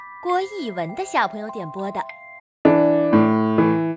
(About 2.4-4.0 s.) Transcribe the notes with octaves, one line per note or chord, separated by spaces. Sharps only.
E3 D4
A2
E3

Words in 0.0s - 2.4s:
郭艺文的小朋友点播的，